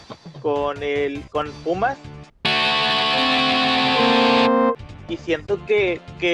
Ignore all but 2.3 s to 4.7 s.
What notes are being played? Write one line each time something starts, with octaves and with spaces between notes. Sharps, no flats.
A3 F#4
C4
A#3 C4 C5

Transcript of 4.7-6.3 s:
y siento que,